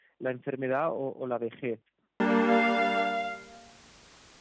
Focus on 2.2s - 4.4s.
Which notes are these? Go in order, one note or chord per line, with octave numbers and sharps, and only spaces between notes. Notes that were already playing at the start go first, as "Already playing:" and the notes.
Already playing: G3 A#3 D4
F5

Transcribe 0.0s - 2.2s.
la enfermedad o, la vejez.